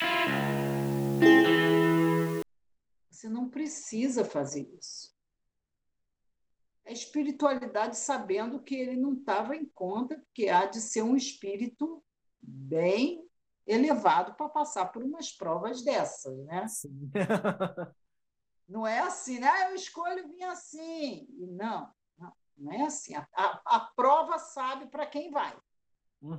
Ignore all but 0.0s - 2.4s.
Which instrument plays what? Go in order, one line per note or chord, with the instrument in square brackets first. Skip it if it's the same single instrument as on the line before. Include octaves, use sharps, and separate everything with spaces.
[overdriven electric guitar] E4 F4
C#2
[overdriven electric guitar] C4 [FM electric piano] E4 G#4
[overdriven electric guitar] E3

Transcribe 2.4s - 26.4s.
você não precisa fazer isso. A espiritualidade sabendo que ele não estava em conta, que há de ser um espírito bem elevado para passar por umas provas dessas, né? Sim. não é assim, né? Ah, eu escolho vir assim. Não, não, é assim. A, a, a prova sabe para quem vai. Uhum.